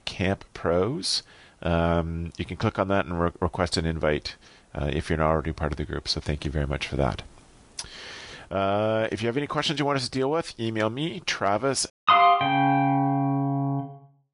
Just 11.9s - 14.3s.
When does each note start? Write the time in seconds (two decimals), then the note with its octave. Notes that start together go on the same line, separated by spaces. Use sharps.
12.09 G4 F5 C6 D#6
12.41 C#3 G5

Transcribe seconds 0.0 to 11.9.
Um, you can click on that and re- request an invite uh, if you're not already part of the group. So thank you very much for that. Uh, if you have any questions you want us to deal with, email me, travis